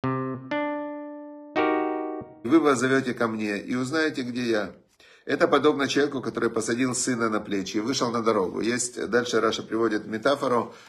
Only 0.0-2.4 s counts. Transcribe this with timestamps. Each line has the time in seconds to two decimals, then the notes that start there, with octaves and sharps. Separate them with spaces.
0.04 C3
0.51 D4
1.56 D#4 F#4 G4 A#4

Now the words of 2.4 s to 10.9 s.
вы воззовете ко мне, и узнаете, где я. Это подобно человеку, который посадил сына на плечи и вышел на дорогу. Есть, дальше Раша приводит метафору,